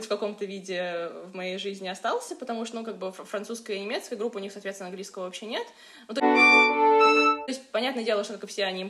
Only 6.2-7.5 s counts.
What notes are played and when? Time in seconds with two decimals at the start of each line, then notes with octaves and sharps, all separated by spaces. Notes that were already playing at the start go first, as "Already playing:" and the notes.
Already playing: B3 D4 F#4 A4
6.36 D6
6.69 D4 A4
7.01 E6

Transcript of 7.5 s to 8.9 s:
есть, понятное дело, что, как все, они им